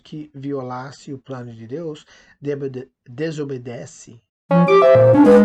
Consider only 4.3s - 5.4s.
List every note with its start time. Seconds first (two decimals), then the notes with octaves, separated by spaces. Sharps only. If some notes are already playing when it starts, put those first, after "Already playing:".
4.51 F3 C#4
4.68 G4 D6
4.82 C5 E5
4.95 A#2
5.14 C#4 D4
5.26 G#3 B4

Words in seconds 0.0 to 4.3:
que violasse o plano de Deus, desobedece